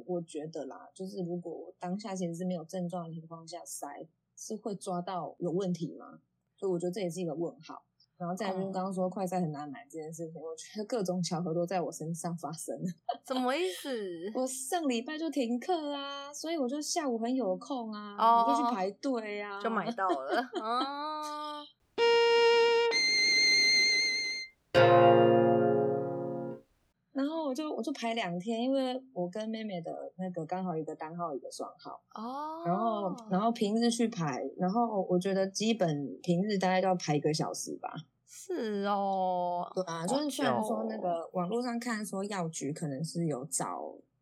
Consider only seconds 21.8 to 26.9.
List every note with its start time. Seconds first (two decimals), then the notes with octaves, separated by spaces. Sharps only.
21.99 A#4
22.94 C7
24.75 A#2 C#3 F3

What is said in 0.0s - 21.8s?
我觉得啦，就是如果我当下其实是没有症状的情况下筛，是会抓到有问题吗？所以我觉得这也是一个问号。然后再来就是刚刚说快筛很难买这件事情，我觉得各种巧合都在我身上发生。什么意思？我上礼拜就停课啊，所以我就下午很有空啊，哦我就去排队啊，就买到了哦，